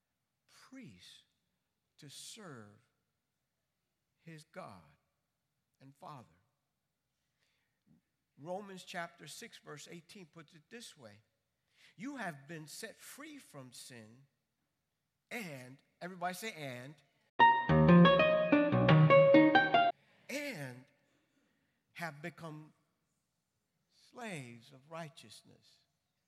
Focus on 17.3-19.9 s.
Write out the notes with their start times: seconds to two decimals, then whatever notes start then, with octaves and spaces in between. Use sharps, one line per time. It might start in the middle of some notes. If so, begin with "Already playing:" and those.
17.40 A#5
17.69 D#2
17.88 F3
18.05 C#5
18.19 D#5
18.52 D4
18.72 B1
18.90 D#3
19.10 C#5
19.34 D#4
19.55 G5
19.74 F5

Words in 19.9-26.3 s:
and have become slaves of righteousness.